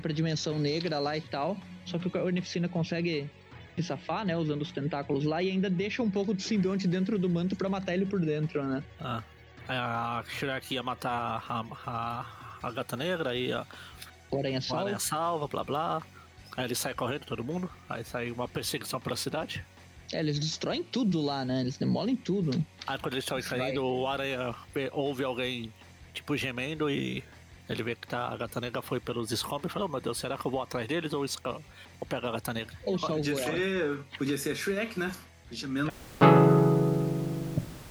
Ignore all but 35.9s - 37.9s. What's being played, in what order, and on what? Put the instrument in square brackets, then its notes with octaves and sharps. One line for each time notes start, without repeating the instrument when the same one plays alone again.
[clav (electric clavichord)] C#3 E3 F#3 G#4 A4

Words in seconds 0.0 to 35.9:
pra dimensão negra lá e tal. Só que o Carnificina consegue se safar, né? Usando os tentáculos lá e ainda deixa um pouco do simbionte dentro do manto pra matar ele por dentro, né? Ah, aí a Shrek ia matar a, a, a gata negra, aí a, Aranha aranha salva, blá blá. Aí ele sai correndo, todo mundo. Aí sai uma perseguição pela cidade. É, eles destroem tudo lá, né? Eles demolem tudo. Aí quando eles estão saindo, o aranha ouve alguém, tipo, gemendo e ele vê que tá, a gata negra foi pelos escombros e fala, oh, meu Deus, será que eu vou atrás deles ou, ou pego a gata negra? Ou Podia ser, podia ser a Shrek, né? Gemendo.